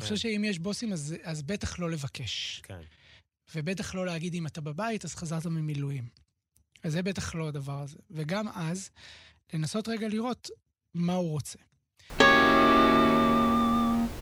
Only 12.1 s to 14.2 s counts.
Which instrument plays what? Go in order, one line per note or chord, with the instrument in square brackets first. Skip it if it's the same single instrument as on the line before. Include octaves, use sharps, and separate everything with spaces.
[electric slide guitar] A#3 G4 [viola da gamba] C#4 E4 F#4 [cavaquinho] C#5 [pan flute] D6